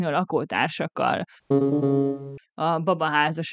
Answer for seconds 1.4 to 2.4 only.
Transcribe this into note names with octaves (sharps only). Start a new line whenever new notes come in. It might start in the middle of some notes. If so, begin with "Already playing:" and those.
C#3
C#3
D3
C#3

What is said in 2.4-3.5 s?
a babaházas